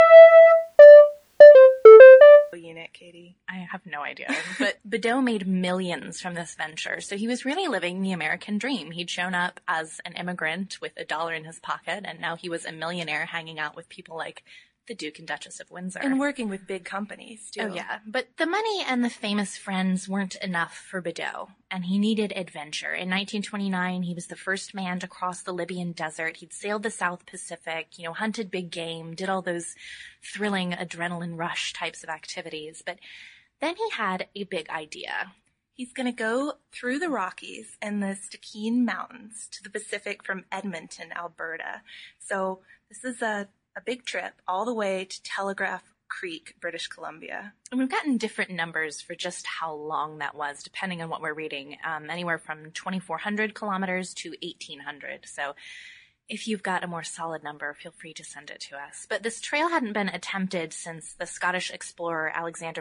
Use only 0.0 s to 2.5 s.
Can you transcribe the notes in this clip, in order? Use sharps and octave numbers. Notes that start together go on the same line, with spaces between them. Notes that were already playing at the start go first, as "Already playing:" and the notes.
Already playing: E5
D5
D5
C5
A4
C5
D5